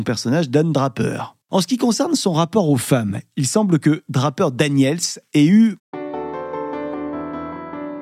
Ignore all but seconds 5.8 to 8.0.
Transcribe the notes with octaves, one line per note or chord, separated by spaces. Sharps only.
D3 D4 F#4
E2 F#4 A4
D3 A4 C5
D3 A4 C5
E2 D4
E2 D4 F#4
E2 E4
E2 E4
F#3 E4
F#3 D4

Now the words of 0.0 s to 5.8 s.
personnage Dan Draper. En ce qui concerne son rapport aux femmes, il semble que Draper Daniels ait eu